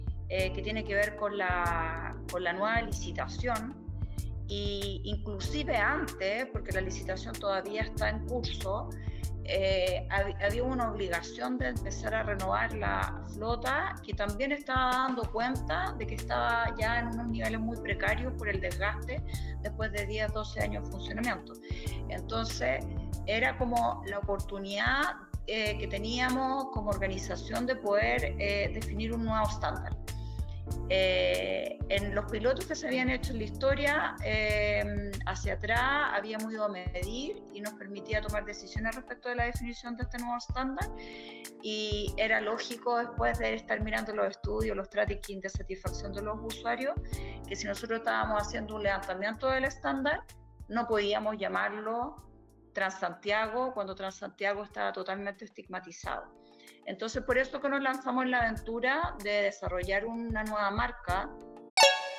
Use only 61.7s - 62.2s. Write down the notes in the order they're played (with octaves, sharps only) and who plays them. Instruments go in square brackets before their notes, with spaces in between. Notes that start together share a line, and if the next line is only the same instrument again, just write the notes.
[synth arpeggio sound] F#5
A5
C#5